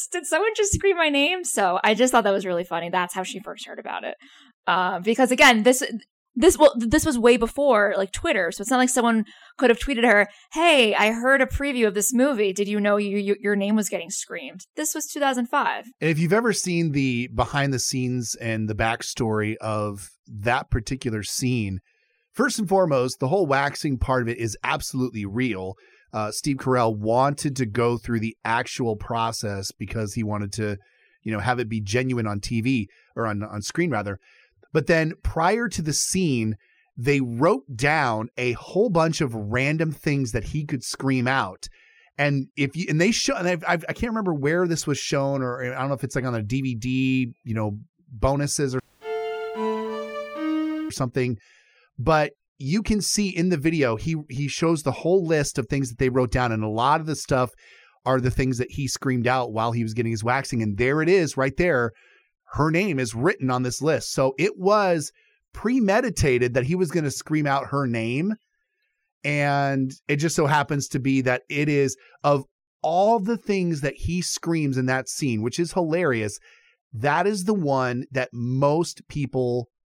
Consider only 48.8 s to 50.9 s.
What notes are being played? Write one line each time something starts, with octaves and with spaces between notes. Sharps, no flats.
A4 F5
A3 B5
D5
D#4